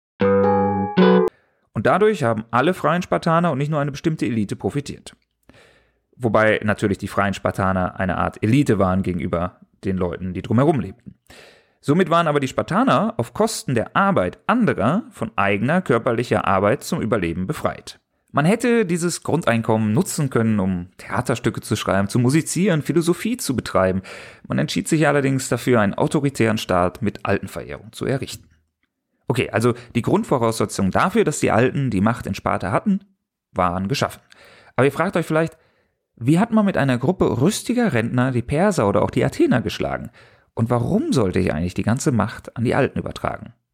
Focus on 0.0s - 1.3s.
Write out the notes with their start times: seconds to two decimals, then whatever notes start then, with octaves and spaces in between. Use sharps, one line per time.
0.21 G2 B4 D#6
0.44 G#4 G#5
0.98 F#3 F#4 G#4 A4 B4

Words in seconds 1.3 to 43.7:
Und dadurch haben alle freien Spartaner und nicht nur eine bestimmte Elite profitiert. Wobei natürlich die freien Spartaner eine Art Elite waren gegenüber den Leuten, die drumherum lebten. Somit waren aber die Spartaner auf Kosten der Arbeit anderer von eigener körperlicher Arbeit zum Überleben befreit. Man hätte dieses Grundeinkommen nutzen können, um Theaterstücke zu schreiben, zu musizieren, Philosophie zu betreiben. Man entschied sich allerdings dafür, einen autoritären Staat mit Altenverehrung zu errichten. Okay, also die Grundvoraussetzungen dafür, dass die Alten die Macht in Sparta hatten, waren geschaffen. Aber ihr fragt euch vielleicht, wie hat man mit einer Gruppe rüstiger Rentner die Perser oder auch die Athener geschlagen? Und warum sollte ich eigentlich die ganze Macht an die Alten übertragen?